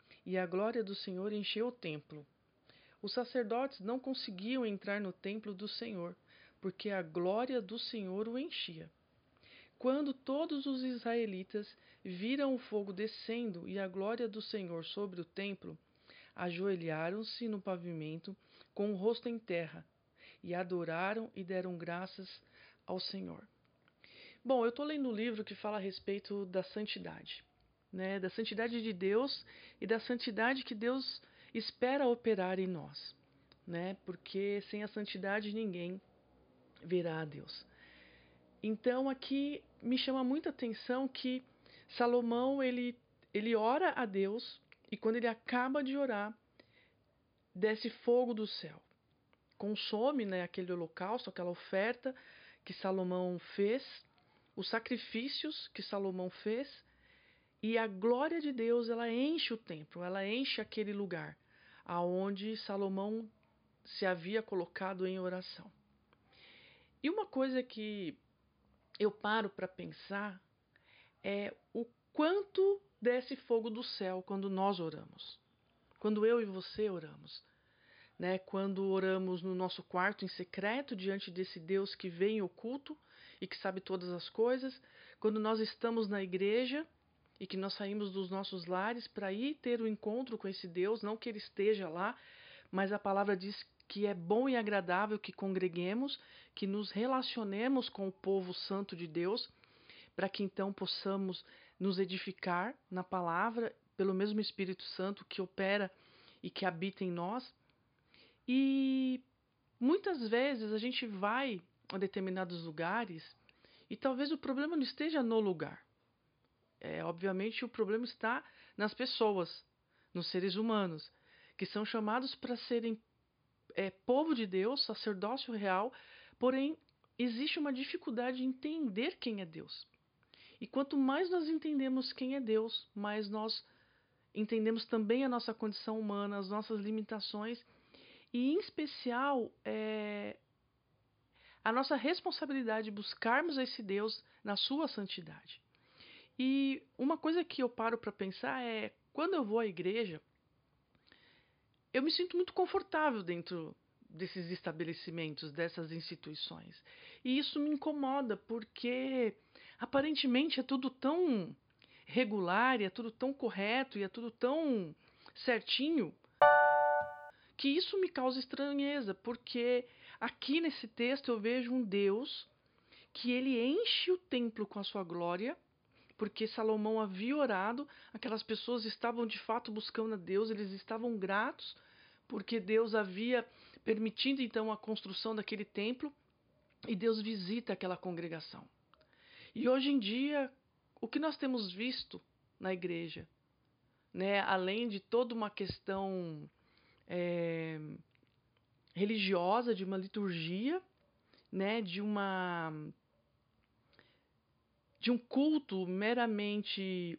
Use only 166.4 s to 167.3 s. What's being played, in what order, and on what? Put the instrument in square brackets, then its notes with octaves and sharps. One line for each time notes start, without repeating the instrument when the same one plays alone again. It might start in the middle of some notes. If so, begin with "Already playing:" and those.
[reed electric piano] D5 F#5 A5 F#6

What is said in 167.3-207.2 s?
que isso me causa estranheza, porque aqui nesse texto eu vejo um Deus que ele enche o templo com a sua glória, porque Salomão havia orado, aquelas pessoas estavam de fato buscando a Deus, eles estavam gratos porque Deus havia permitido então a construção daquele templo e Deus visita aquela congregação. E hoje em dia, o que nós temos visto na igreja, né, além de toda uma questão é, religiosa, de uma liturgia, né, de uma de um culto meramente